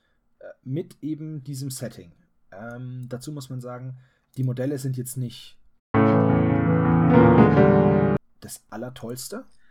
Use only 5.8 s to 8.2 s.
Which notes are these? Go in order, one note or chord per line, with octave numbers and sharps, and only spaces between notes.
A2 C#3 A3
E3
E2
C#3
E3
E2
C#3
B3
A#2 A#3
E2
D3 G#3
D3 G3